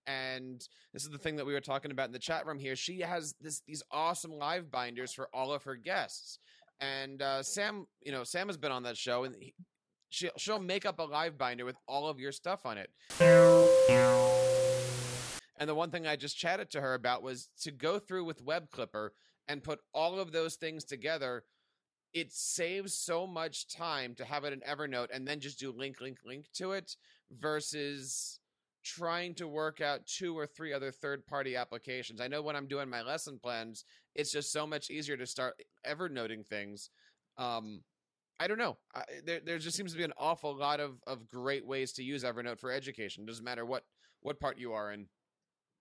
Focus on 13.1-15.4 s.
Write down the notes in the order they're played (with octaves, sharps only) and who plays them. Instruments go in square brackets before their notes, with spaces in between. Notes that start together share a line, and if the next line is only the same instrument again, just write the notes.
[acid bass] E3 [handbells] C5
[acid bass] B2